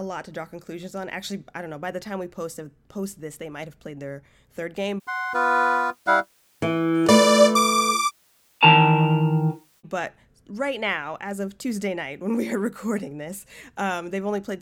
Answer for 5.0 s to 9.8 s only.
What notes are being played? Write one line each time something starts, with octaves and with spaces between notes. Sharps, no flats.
F#5 C6
B3 F4 B4
G3 E4 F5 F#5
E3
A3 F4 B4 D5
D6
D#3 E3 A#4 A5 A#5